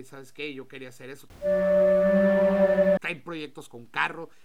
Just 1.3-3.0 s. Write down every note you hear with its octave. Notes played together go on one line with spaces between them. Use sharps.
F#3 D5
G3
F#3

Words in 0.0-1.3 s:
¿sabes qué? Yo quería hacer eso.